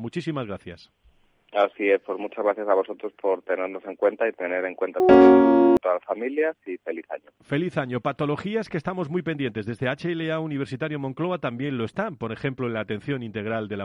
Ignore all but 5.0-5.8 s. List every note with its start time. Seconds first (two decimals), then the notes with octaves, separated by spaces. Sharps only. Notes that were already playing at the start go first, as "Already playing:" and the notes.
Already playing: F#4
5.09 A#3 C#4
5.45 F4